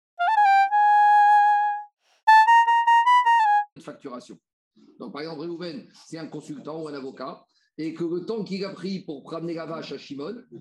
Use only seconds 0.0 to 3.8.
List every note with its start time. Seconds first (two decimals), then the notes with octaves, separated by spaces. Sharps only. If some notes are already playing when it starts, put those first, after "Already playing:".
0.20 F5
0.28 A5
0.37 G#5
0.45 G5
0.71 G#5
2.28 A5
2.47 A#5
2.67 A#5
2.87 A#5
3.06 B5
3.26 A#5
3.40 A5
3.45 G#5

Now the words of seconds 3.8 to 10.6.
de facturation. Donc, par exemple, Réhouven, c'est un consultant ou un avocat, et que le temps qu'il a pris pour ramener la vache à Shimon,